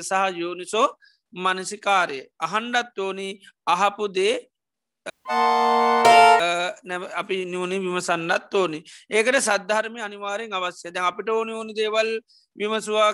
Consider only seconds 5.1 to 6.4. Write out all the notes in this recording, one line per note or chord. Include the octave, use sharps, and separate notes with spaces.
A#3 D#5 F#5 A5 C6
A4 A#4 F5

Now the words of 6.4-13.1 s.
අපි නියනි විමසන්නත් ඕනි. ඒකට සද්ධර්මය අනිවාරෙන් අවශ්‍ය දැ අපිට ඕනි ඕනි දේවල් විමසවා